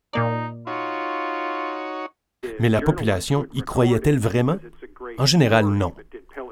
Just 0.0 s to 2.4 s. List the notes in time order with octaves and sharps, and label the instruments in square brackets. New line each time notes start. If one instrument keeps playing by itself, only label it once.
[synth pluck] A#2 A#3 D5 [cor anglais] D#4
[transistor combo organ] D#4 F#4 C#5 [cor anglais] F4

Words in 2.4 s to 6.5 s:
mais la population y croyait-elle vraiment? En général, non.